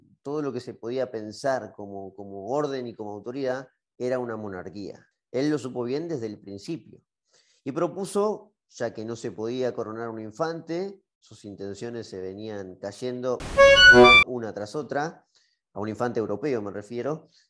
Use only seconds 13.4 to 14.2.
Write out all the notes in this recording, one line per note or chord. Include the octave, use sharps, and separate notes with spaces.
C#5
F#6
B2
D6